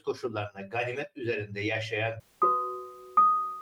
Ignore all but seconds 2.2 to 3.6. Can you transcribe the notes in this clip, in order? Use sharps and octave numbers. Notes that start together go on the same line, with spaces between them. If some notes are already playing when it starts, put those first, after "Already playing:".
F#4 B4 D#6
D#6